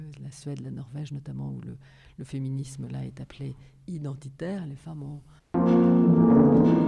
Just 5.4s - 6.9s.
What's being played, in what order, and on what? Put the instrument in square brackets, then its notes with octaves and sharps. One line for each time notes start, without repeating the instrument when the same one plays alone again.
[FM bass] F3 [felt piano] A#3 C4
[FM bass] E3 [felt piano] A3
[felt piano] G#3 A#3
[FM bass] C#3 [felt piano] A3 B3
[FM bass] D3 [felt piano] A#3 C4
[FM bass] E3 [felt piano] D#4 F4